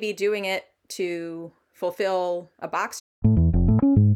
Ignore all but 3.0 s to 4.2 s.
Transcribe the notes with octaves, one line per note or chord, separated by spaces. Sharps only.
A2
E2
F1
A2
C#4
G#2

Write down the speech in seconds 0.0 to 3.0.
be doing it to fulfill a box